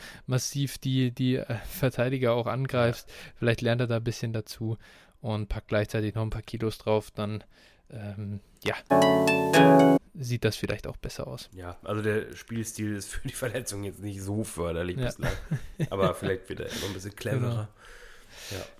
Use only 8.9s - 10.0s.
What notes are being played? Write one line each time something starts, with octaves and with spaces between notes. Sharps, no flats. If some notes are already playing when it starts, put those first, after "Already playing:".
Already playing: F#2 D3 A3 D4 G#5
B5
A5
F#2 C#3 E3 G#5
F#5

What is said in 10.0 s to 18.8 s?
sieht das vielleicht auch besser aus. Ja, also der Spielstil ist für die Verletzung jetzt nicht so förderlich ja. bislang. Aber vielleicht wird er noch ein bisschen cleverer. Genau. Ja.